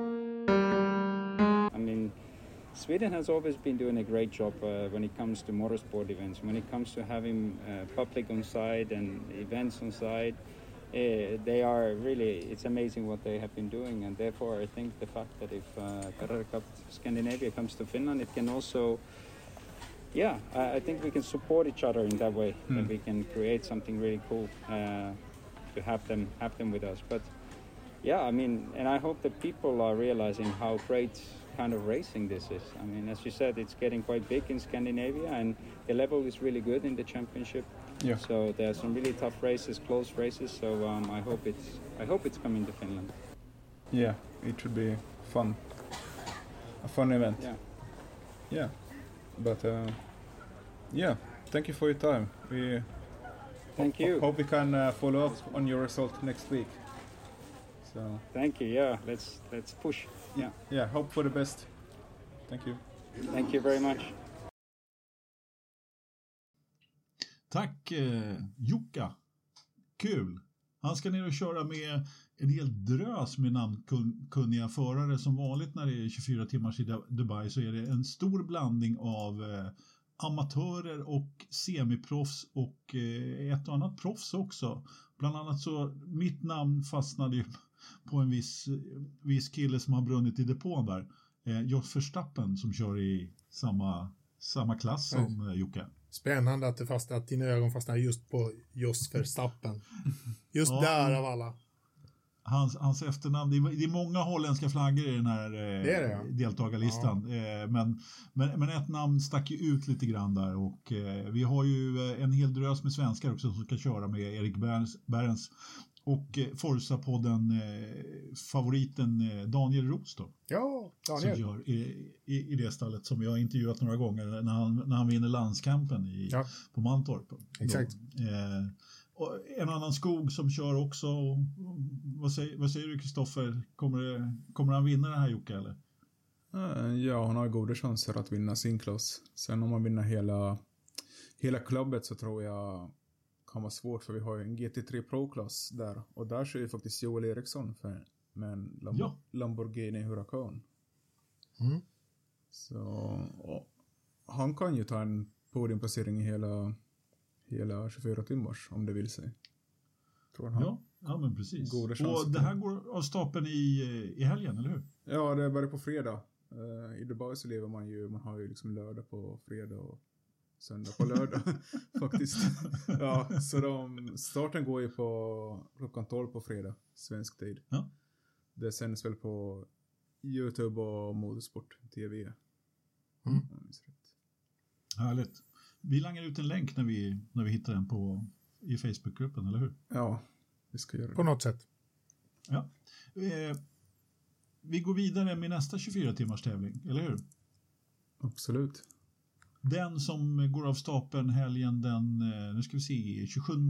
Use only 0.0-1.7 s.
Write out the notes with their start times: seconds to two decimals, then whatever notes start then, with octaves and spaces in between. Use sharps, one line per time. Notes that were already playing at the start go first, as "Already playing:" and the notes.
Already playing: A#3
0.48 G3
0.72 G3
1.39 G#3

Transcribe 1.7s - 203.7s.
I mean, Sweden has always been doing a great job uh, when it comes to motorsport events, when it comes to having uh, public on side and events on side. Uh, they are really, it's amazing what they have been doing, and therefore I think the fact that if uh, Carrera Scandinavia comes to Finland, it can also yeah, I, I think we can support each other in that way. That we can create something really cool uh, to have them have them with us. But yeah, I mean, and I hope that people are realizing how great kind of racing this is. I mean, as you said, it's getting quite big in Scandinavia, and the level is really good in the championship. Yeah. So there are some really tough races, close races. So um, I hope it's I hope it's coming to Finland. Yeah, it should be fun. A fun event. Yeah. Yeah. But uh, yeah, thank you for your time. We Thank ho- you. hope we can uh, follow up on your result next week. So Thank you. Yeah. Let's let's push. Yeah. yeah, hope for the best. Thank you. Thank you very much. Tack eh, Jukka. Kul. Han ska ner och köra med en hel drös med namnkunniga förare. Som vanligt när det är 24 timmars i Dubai så är det en stor blandning av eh, amatörer och semiproffs och eh, ett och annat proffs också. Bland annat så, mitt namn fastnade ju på en viss, viss kille som har brunnit i depån där. Eh, Jos Verstappen som kör i samma, samma klass som eh, Jocke. Spännande att, det fastnar, att dina ögon fastnar just på Jos Verstappen. Just Ja. där av alla. Hans, hans efternamn, det är, det är många holländska flaggor i den här eh, Det det, ja. deltagarlistan. Eh, men, men, men ett namn stack ju ut lite grann där och eh, vi har ju eh, en hel drös med svenskar också som ska köra med Erik Berns, Berns och eh, Forza-podden eh, favoriten eh, Daniel Roos då, Ja, som Daniel. gör i, i, i det stallet som vi har intervjuat några gånger när han, när han vinner landskampen i, Ja. på Mantorp. Exakt. Då. Eh, och en annan skog som kör också. Och, vad, säger, vad säger du Kristoffer? Kommer, det- kommer han vinna det här Jocke eller? Eh, Ja, han har goda chanser att vinna sin klass. Sen om han vinner hela, hela klubbet så tror jag kan vara svårt för vi har ju en GT3 Pro-klass där. Och där kör ju faktiskt Joel Eriksson för, med en Lam- Ja. Lamborghini Huracan. Mm. Så han kan ju ta en podiumplacering i hela, hela 24 timmars om det vill sig. Tror han. Ja, ja men precis. Goda chanser och det här går av stapeln i, i helgen, eller hur? Ja, det börjar på fredag. Eh, I Dubai så lever man ju, man har ju liksom lördag på fredag och söndag på lördag faktiskt. Ja, så de, starten går ju på klockan 12 på fredag, svensk tid. Ja. Det sänds väl på YouTube och Motorsport TV. Mm. Härligt. Vi langar ut en länk när vi, när vi hittar den på, i Facebookgruppen, eller hur? Ja, vi ska göra På det. något sätt. Ja. Eh, vi går vidare med nästa 24 timmars tävling, eller hur? Absolut. Den som går av stapeln helgen den, eh, nu ska vi se, 27